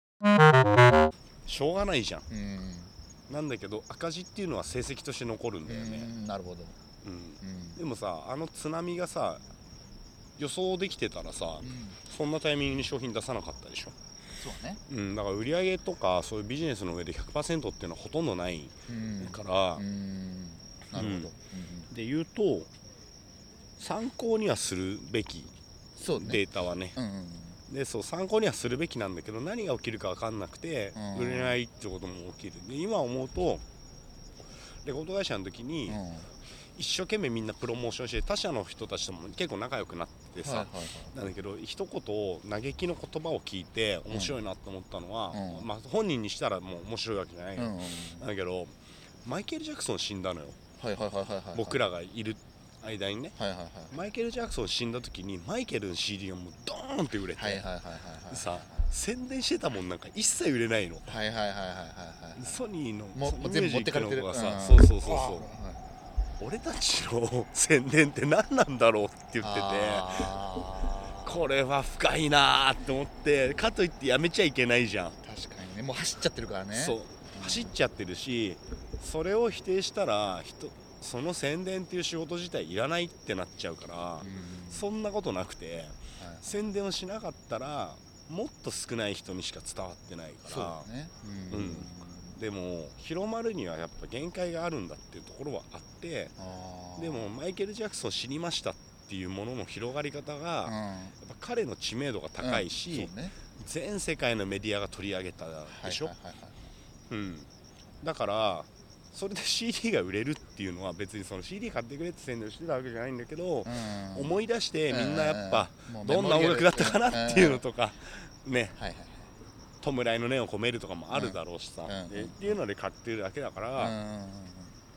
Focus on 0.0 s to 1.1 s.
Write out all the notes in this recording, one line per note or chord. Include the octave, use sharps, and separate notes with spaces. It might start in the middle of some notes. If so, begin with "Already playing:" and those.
G#3
D#3
C3
G#2
B2
D#2